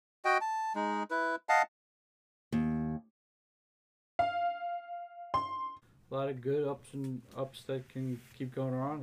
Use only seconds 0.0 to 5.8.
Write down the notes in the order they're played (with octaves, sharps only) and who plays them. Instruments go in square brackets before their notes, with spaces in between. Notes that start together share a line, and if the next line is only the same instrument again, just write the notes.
[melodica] F#4 D#5 G5
A5
G#3 D#4
E4 B4
D#5 F5 F#5 A5
[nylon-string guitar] D#2
[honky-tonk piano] F5
C6